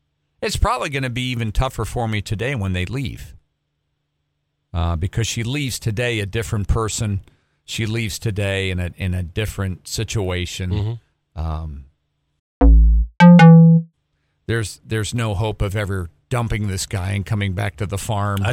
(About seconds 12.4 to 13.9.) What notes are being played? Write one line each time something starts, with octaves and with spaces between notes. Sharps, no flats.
A1
F3
E3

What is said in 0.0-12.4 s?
it's probably going to be even tougher for me today when they leave uh, because she leaves today a different person. She leaves today in a in a different situation. Um,